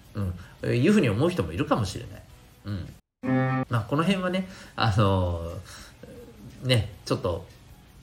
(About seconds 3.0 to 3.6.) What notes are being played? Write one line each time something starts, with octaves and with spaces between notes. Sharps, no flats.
C3